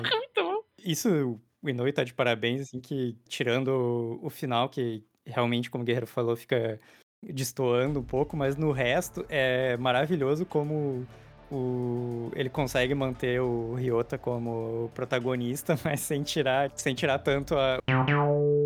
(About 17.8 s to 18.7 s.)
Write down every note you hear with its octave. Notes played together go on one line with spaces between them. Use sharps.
C3
D3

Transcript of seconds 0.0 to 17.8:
Muito bom. Isso, o Inoue tá de parabéns, assim, que tirando o, o final, que realmente, como o Guerreiro falou, fica destoando um pouco, mas no resto é maravilhoso como o, ele consegue manter o Ryota como protagonista, mas sem tirar, sem tirar tanto a-